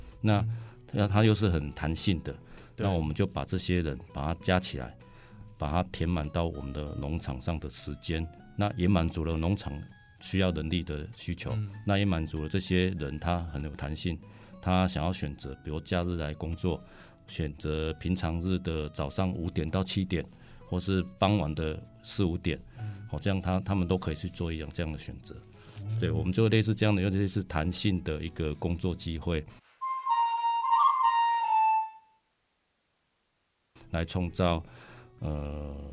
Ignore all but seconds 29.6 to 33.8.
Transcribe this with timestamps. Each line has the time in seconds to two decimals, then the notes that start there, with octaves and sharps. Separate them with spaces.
29.82 C6
30.08 A#5
30.35 A#5
30.63 C6
30.70 A#5
30.78 D6
30.82 C6
31.02 A#5
31.42 A5